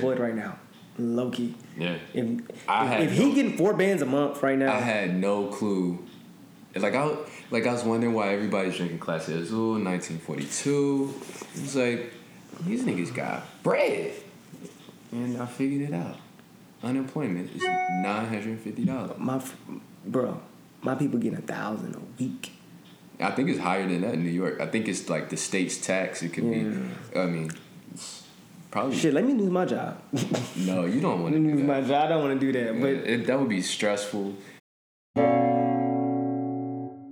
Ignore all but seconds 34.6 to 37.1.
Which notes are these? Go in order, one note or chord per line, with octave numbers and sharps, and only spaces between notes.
B2 C#4 A4 D5 F5